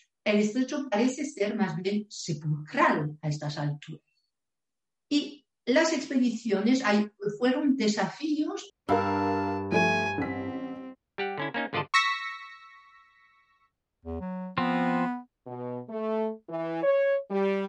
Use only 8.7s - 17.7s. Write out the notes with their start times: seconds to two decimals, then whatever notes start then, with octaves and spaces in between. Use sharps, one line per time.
8.89 G2 D4 A#4 F5 A5 E6
9.72 F3 A3 G#5
10.18 A1 C4 B6
11.18 G3 G4 F#5
11.38 D3 C#4 E4
11.54 A#3 C#4 D#4
11.73 G#1 D3 F4 D5 D#5 A5
11.94 C#6 E6 A#6 B6 C#7
14.05 E2
14.21 F#3
14.58 F3 B3 C4
15.47 B2
15.89 A3
16.49 E3
16.83 C#5
17.30 G3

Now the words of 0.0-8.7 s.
el estrecho parece ser más bien sepulcral a estas alturas. Y las expediciones fueron desafíos,